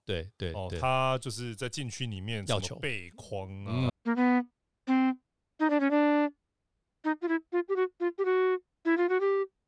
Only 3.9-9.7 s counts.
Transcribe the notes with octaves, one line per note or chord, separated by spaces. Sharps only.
A#3
B3
C4
D#4
D4
C#4
D4
D#4
F4
E4
F4
G4
F#4
F4
G4
F#4
E4
F4
F#4
G4